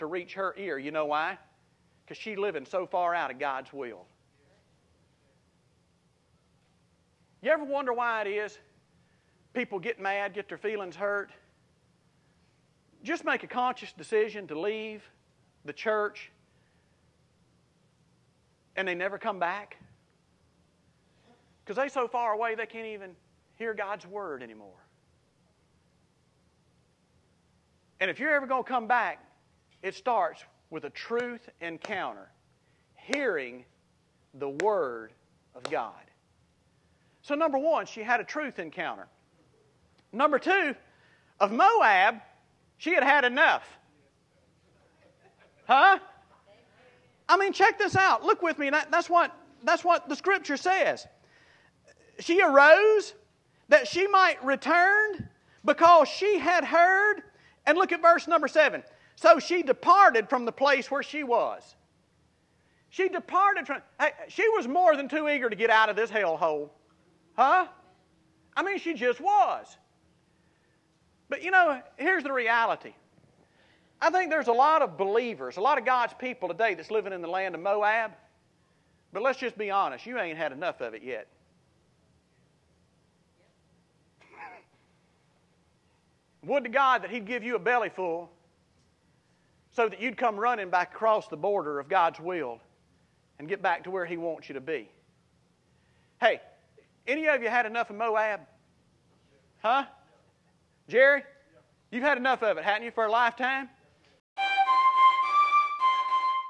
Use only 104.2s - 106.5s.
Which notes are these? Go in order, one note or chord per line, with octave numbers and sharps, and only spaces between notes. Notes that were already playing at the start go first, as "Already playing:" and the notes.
G5
C6
C6
D6
C6
C6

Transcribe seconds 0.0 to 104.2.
to reach her ear. You know why? Because she living so far out of God's will. You ever wonder why it is people get mad, get their feelings hurt? Just make a conscious decision to leave the church and they never come back. Because they're so far away they can't even hear God's word anymore. And if you're ever going to come back, it starts with a truth encounter, hearing the word of God. So, number one, she had a truth encounter. Number two, of Moab, she had had enough. Huh? I mean, check this out. Look with me. That, that's, what, that's what the scripture says. She arose that she might return because she had heard. And look at verse number seven. So she departed from the place where she was. She departed from, she was more than too eager to get out of this hellhole. Huh? I mean, she just was. But you know, here's the reality. I think there's a lot of believers, a lot of God's people today that's living in the land of Moab. But let's just be honest, you ain't had enough of it yet. Would to God that He'd give you a belly full so that you'd come running back across the border of God's will and get back to where He wants you to be. Hey, any of you had enough of Moab? Huh? Jerry? You've had enough of it, hadn't you, for a lifetime?